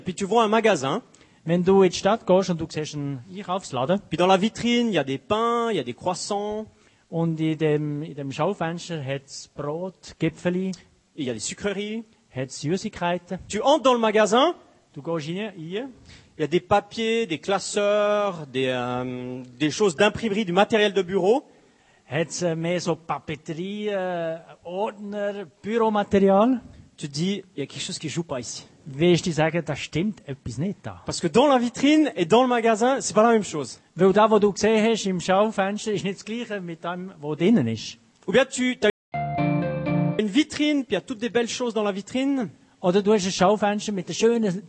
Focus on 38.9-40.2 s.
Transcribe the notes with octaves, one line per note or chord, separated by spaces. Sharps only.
D2 F5
D3 F3 D4 D5
D2 C5
D3 F3 D4 D5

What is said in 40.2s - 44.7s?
une vitrine, puis il y a toutes des belles choses dans la vitrine, Oder du hast ein Schaufenster mit den schönen